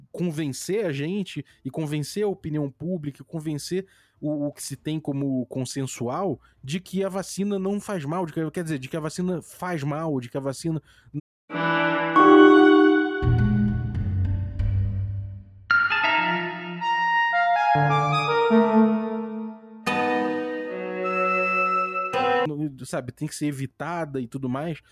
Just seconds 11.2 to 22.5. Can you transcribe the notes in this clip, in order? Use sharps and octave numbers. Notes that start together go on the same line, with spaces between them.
E3 D4
D#4 F4 G4 F#5 C#6
E2 A#2
G#3
C#3
F#2
D4
G2
F6
G#4 A5
D#4 E5 A#5
F3
A#5
F5
G#5
D3
D6
D#6
A#4
A3
B3 D#4 D#5 A5
F#3
E6
B3 C4